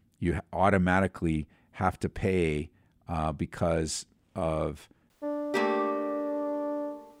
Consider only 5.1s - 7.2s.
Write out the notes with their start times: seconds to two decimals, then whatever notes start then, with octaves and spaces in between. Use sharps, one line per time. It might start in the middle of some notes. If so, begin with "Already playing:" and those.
5.23 D4
5.54 A3 A#3 G4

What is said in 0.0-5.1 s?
you automatically have to pay uh, because of